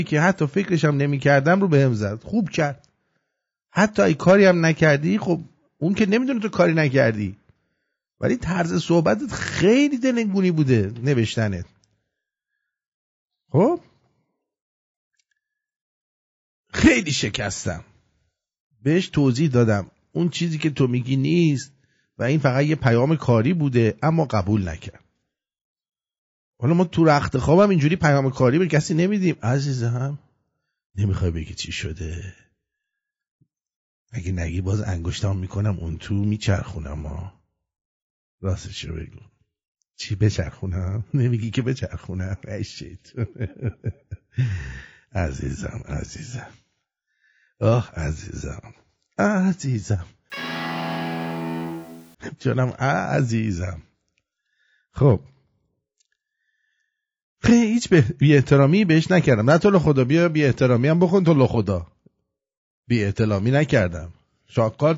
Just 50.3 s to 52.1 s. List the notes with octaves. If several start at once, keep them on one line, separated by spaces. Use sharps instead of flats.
E2 C#5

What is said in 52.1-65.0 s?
جانم عزیزم. خب. خیلی هیچ بی احترامی بهش نکردم. نه تو خدا بیا بی احترامی هم بخون تو خدا. بی احترامی نکردم. شاکار